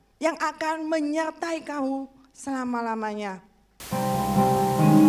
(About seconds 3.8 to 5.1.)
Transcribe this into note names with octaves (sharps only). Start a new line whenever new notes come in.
C3 G3 C4
C#2
C3 G3 C4
C3
D#3 G#3 C#4